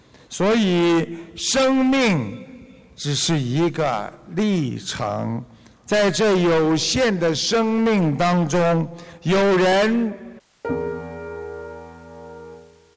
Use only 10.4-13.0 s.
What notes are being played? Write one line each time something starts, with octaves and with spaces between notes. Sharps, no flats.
E2 A#4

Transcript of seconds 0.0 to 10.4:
所以，生命只是一个历程，在这有限的生命当中，有人